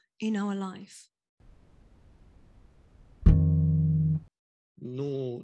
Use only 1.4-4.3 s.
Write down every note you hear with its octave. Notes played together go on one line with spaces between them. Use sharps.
F2 D#3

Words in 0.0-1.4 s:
in our life.